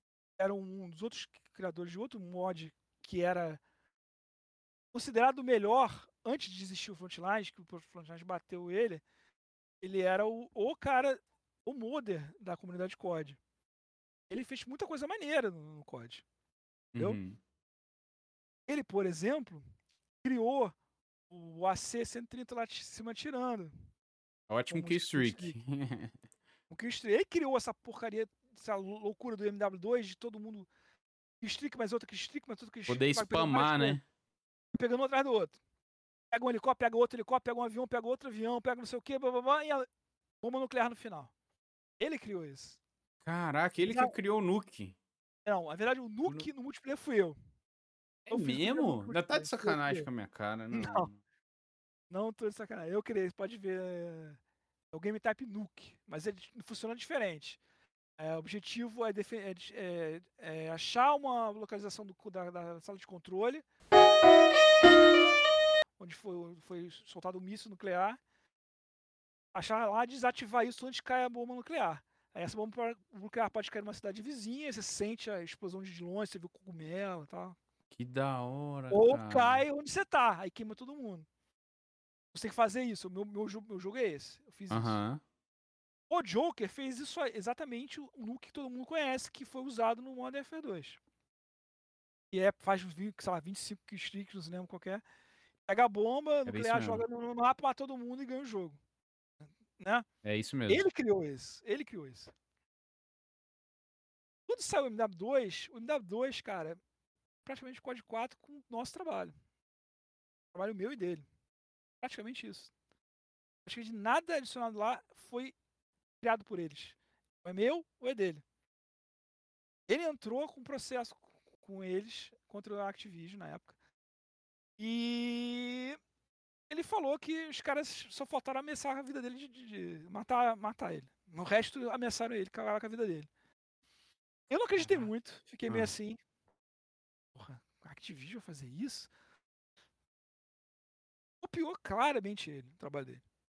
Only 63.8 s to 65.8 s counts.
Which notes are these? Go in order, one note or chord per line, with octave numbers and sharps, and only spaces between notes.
F#4 G#4 D#5
E4 F#4
D#5
D#4 F4 D#5
D5
D#5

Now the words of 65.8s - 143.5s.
onde foi, foi soltado um míssil nuclear, achar lá, desativar isso antes de cair a bomba nuclear. Aí essa bomba nuclear pode cair numa cidade vizinha, você sente a explosão de longe, você vê o cogumelo e tal. Que da hora. Ou cara. cai onde você tá, aí queima todo mundo. Você tem que fazer isso. Meu, meu, meu jogo é esse. Eu fiz isso. O Joker fez isso exatamente o nuke que todo mundo conhece, que foi usado no Modern Warfare 2. E é, faz, sei lá, 25 streaks, não se lembra qualquer. Pega a bomba, Era nuclear, joga no mapa, mata todo mundo e ganha o jogo. Né? É isso mesmo. Ele criou isso. Ele criou isso. Quando saiu o MW2, o MW2, cara, praticamente código 4 com o nosso trabalho. Trabalho meu e dele. Praticamente isso. Acho que de nada adicionado lá foi criado por eles. Ou é meu ou é dele. Ele entrou com um processo com eles contra a Activision na época. E ele falou que os caras só faltaram ameaçar a vida dele de, de, de matar, matar ele. No resto, ameaçaram ele, cagaram com a vida dele. Eu não acreditei muito, fiquei meio assim. Porra, Activision fazer isso? Copiou claramente ele, o trabalho dele.